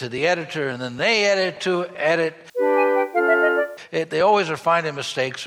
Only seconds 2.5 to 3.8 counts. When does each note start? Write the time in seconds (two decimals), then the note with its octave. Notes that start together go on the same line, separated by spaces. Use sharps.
2.57 D4 G4 B4
2.76 G#5
2.95 G5
3.13 C#4 F4 A4 F5
3.28 E5
3.42 D#5
3.56 D5